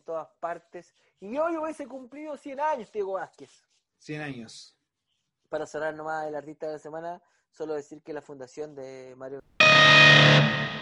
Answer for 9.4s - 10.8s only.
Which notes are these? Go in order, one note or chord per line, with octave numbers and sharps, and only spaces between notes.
D2 D#5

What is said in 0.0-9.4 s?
todas partes. Y hoy hubiese cumplido 100 años, Diego Vázquez. 100 años. Para cerrar nomás el artista de la semana, solo decir que la fundación de Mario